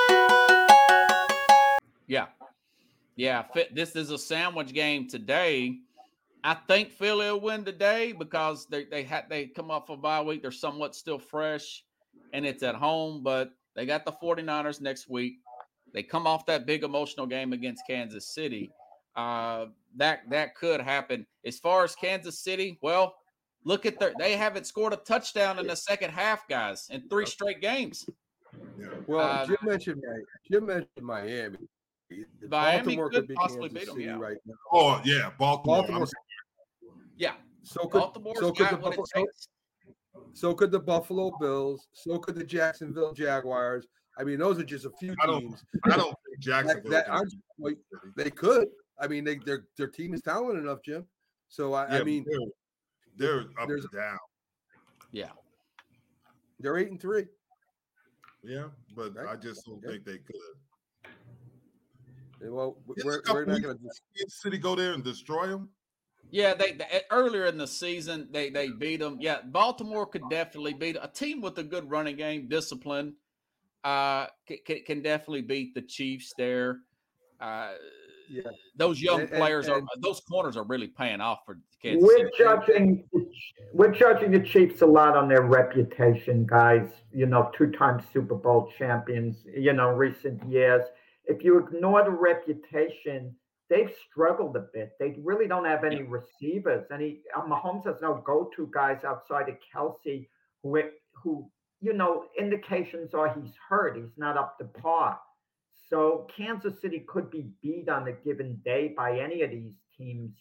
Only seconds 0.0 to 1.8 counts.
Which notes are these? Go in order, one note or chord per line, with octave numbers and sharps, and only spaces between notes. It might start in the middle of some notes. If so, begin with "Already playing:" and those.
Already playing: B4 B5
F#4
B4
F#4
C#5 G#5
F#4
C#5
C#5
C#5 G#5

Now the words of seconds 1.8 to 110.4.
Yeah, yeah. This is a sandwich game today. I think Philly will win today because they they had they come off a bye week. They're somewhat still fresh, and it's at home. But they got the 49ers next week. They come off that big emotional game against Kansas City. Uh, that that could happen. As far as Kansas City, well, look at their they haven't scored a touchdown in the second half, guys, in three straight games. Yeah. Well, uh, Jim mentioned Jim mentioned Miami. Miami Baltimore could, could possibly beat them, yeah. right now. Oh yeah, Baltimore. Baltimore yeah. So could, so could the Buffalo, so, so, could the Buffalo Bills. So could the Jacksonville Jaguars. I mean, those are just a few teams. I don't, think Jacksonville. That, that like, they could. I mean, they, their their team is talented enough, Jim. So I, yeah, I mean, they're, they're up and down. Yeah, they're eight and three. Yeah, but right. I just don't yeah. think they could. Well, we're, we're not going to. City go there and destroy them. Yeah, they, they, earlier in the season they they beat them. Yeah, Baltimore could definitely beat a team with a good running game, discipline. Uh, can, can definitely beat the Chiefs there. Uh, yeah, those young and, players and, are those corners are really paying off for the Kansas We're City. judging we're judging the Chiefs a lot on their reputation, guys. You know, two-time Super Bowl champions. You know, recent years. If you ignore the reputation they've struggled a bit. They really don't have any receivers. Any uh, Mahomes has no go-to guys outside of Kelce, who who you know indications are he's hurt. He's not up to par. So Kansas City could be beat on a given day by any of these teams.